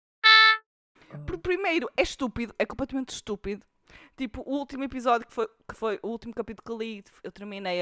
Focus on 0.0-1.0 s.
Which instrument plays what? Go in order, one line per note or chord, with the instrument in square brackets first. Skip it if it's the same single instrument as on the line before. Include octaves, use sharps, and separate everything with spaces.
[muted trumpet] A4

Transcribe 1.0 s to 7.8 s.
Por primeiro, é estúpido, é completamente estúpido. Tipo, o último episódio que foi, que foi o último capítulo que li, eu terminei